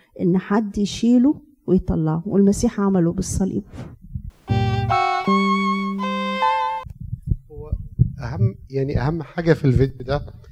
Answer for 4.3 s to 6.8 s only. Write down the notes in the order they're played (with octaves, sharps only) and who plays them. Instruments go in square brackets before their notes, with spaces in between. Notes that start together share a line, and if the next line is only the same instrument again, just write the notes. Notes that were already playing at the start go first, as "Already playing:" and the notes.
[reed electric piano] C#2 G2 A#2 [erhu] G4
[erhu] F#4 [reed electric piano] F5 G5 E6
[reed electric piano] G3 [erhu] C#6
[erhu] C5
[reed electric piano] A5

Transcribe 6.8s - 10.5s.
هو أهم يعني أهم حاجة في الفيديو ده